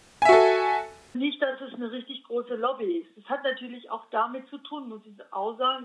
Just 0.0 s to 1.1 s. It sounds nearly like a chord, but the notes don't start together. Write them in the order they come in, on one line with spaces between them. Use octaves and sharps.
G#5 E5 F#4 A4